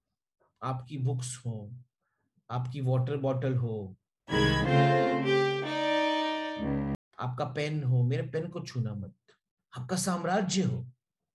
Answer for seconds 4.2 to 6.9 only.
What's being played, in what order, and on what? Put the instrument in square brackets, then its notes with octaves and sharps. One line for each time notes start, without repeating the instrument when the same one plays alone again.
[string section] C2 D#3 G#3 B5 G#6
C#3 A3 C4 F4 C5
G4
D#4 D5
C#2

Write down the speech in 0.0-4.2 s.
आपकी बुक्स हो, आपकी वाटर बॉटल हो,